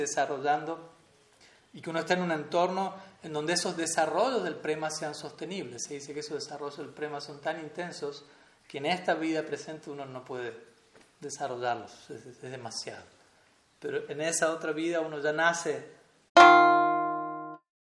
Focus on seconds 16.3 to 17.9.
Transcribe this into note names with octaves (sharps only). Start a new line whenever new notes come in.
D#3 F4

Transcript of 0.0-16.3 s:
desarrollando y que uno esté en un entorno en donde esos desarrollos del prema sean sostenibles. Se dice que esos desarrollos del prema son tan intensos que en esta vida presente uno no puede desarrollarlos, es demasiado. Pero en esa otra vida uno ya nace